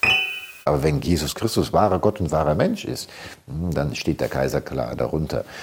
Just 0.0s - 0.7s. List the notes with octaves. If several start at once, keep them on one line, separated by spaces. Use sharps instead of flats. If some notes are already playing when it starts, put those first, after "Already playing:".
D#7 E7 F#7